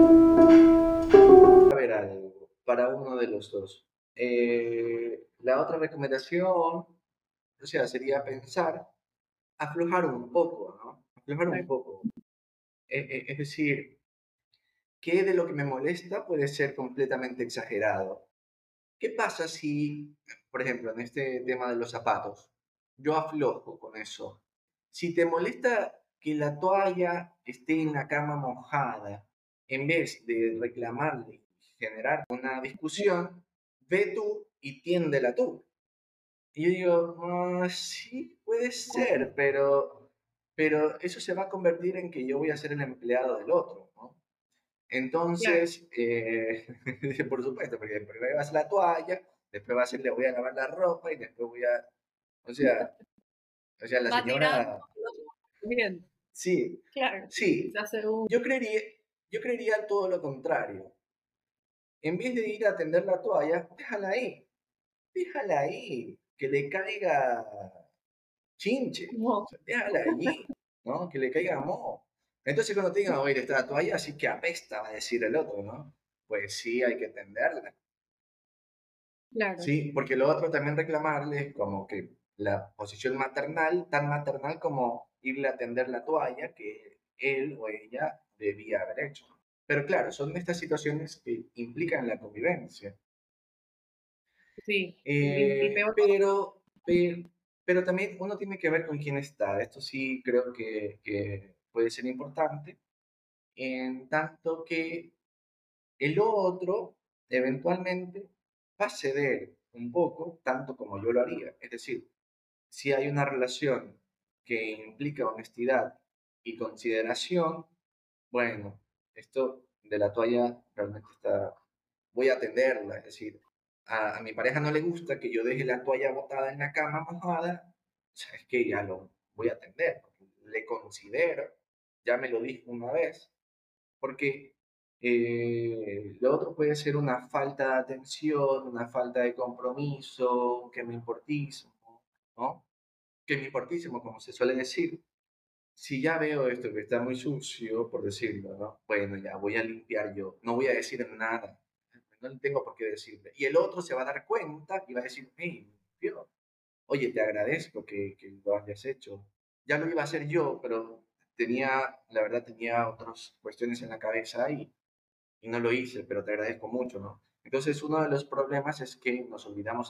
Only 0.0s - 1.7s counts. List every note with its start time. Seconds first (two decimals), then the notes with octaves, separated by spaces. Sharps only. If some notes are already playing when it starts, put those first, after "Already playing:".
Already playing: E4
0.37 E4
1.13 G4
1.29 F#4
1.44 F#4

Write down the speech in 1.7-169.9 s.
haber algo para uno de los dos. Eh, la otra recomendación, o sea, sería pensar, aflojar un poco, ¿no? Aflojar un poco. E, e, es decir, ¿qué de lo que me molesta puede ser completamente exagerado? ¿Qué pasa si, por ejemplo, en este tema de los zapatos, yo aflojo con eso? Si te molesta que la toalla esté en la cama mojada, en vez de reclamarle y generar una discusión, ve tú y tiéndela tú. Y yo digo, ah, sí, puede ser, pero, pero eso se va a convertir en que yo voy a ser el empleado del otro, ¿no? Entonces, eh, por supuesto, porque primero va a la toalla, después va a le voy a lavar la ropa y después voy a, o sea, o sea, la señora... Bien. Sí, claro. Sí, yo creería, yo creería todo lo contrario en vez de ir a tender la toalla, déjala ahí. Déjala ahí. Que le caiga chinche. Déjala ahí. ¿no? Que le caiga moho. Entonces cuando te digan, oye, está la toalla, así que apesta, va a decir el otro, ¿no? Pues sí, hay que tenderla. Claro. Sí, porque lo otro también reclamarle como que la posición maternal, tan maternal como irle a tender la toalla que él o ella debía haber hecho. Pero claro, son estas situaciones que implican la convivencia. Sí. Eh, pero, pero, también uno tiene que ver con quién está. Esto sí creo que, que puede ser importante, en tanto que el otro eventualmente va a ceder un poco, tanto como yo lo haría. Es decir, si hay una relación que implica honestidad y consideración, bueno, esto de la toalla realmente está, voy a atenderla, es decir, a, mi pareja no le gusta que yo deje la toalla botada en la cama mojada, o sea, es que ya lo voy a atender, le considero, ya me lo dijo una vez, porque eh, lo otro puede ser una falta de atención, una falta de compromiso, que me importísimo, ¿no? Que me importísimo, como se suele decir si ya veo esto que está muy sucio, por decirlo, ¿no? Bueno, ya voy a limpiar yo, no voy a decir nada, no tengo por qué decirle. Y el otro se va a dar cuenta y va a decir, hey, tío, oye, te agradezco que, que lo hayas hecho. Ya lo iba a hacer yo, pero tenía, la verdad, tenía otras cuestiones en la cabeza y, y no lo hice, pero te agradezco mucho, ¿no? Entonces, uno de los problemas es que nos olvidamos